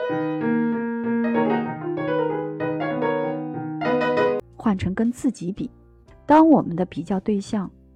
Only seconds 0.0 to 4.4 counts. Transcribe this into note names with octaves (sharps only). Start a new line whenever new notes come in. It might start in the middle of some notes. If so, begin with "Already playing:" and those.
Already playing: B4 D#5
D#3
A#3
A#3
A#3
D#5
D#3 A#4 C#5
G#4
D#4 F#4
D#3 D#4
F4
D#3 C#5
B4
A#4
G#3 G#4 B4
D#3 B4 D#5
C#5 F5
B3
A#4 C#5
D#3
D#3
F5
B3 B4 D#5
B4 D#5
G#3 B4 D#5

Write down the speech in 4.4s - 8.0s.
换成跟自己比。当我们的比较对象